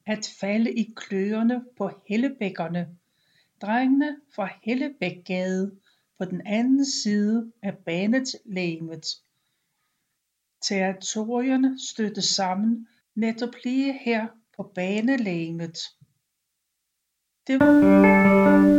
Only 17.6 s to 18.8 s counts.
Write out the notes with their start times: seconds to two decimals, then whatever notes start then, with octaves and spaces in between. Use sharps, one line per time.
17.61 D4
17.82 G3
18.04 A4
18.25 G3
18.46 D4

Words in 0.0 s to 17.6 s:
at falde i kløerne på Hellebækkerne. Drengene fra Hellebækgade på den anden side af banelegemet Territorierne stødte sammen netop lige her på banelegemet Det